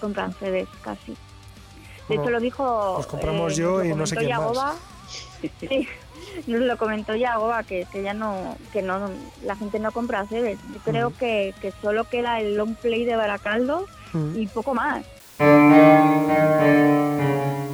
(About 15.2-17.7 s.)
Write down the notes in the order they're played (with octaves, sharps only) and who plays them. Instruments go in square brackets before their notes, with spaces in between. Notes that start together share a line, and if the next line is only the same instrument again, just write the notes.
[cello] D3
D#3
D#3
D3
C#3